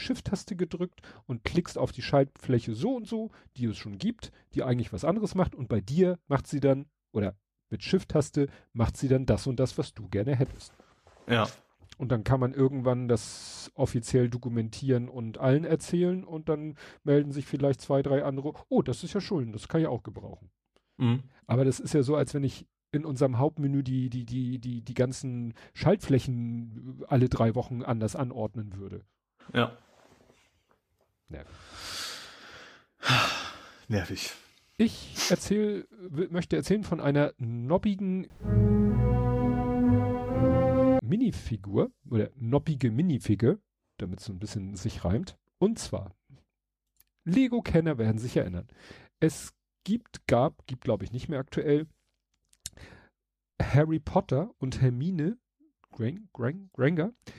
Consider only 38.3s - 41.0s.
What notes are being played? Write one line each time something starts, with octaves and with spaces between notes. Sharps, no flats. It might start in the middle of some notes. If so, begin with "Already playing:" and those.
B1 A2 G#3
B1 B2 B3
G#1 G#2
G#1 G#2 B3
F1 E2 B2 C4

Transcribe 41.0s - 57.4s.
Minifigur oder nobbige Minifigur damit es so ein bisschen sich reimt. Und zwar, Lego-Kenner werden sich erinnern. Es gibt, gab, gibt glaube ich nicht mehr aktuell, Harry Potter und Hermine Grang, Grang, Granger.